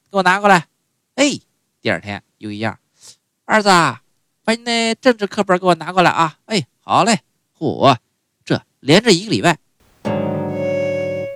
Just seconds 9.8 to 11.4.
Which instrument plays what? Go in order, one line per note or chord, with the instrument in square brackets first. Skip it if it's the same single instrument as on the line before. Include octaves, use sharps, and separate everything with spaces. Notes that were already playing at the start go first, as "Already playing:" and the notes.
[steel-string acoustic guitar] G#2 D3 F#3 [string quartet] D#3
[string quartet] C#5